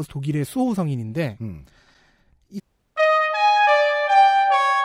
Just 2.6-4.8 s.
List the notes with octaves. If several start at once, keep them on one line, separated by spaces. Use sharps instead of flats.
D#5
G#5
D5
G5
C#5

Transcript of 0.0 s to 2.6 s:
독일의 수호 성인인데 음. 이